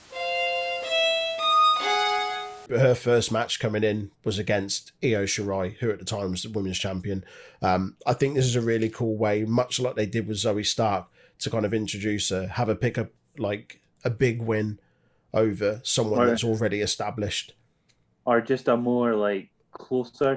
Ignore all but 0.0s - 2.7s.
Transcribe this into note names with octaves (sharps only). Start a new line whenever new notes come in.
C5 F5
E5
D#6
G#4 F#5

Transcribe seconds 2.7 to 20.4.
her first match coming in was against Io Shirai, who at the time was the women's champion. Um, I think this is a really cool way, much like they did with Zoey Stark, to kind of introduce her, have her pick up like a big win over someone Right. that's already established. Or just a more like closer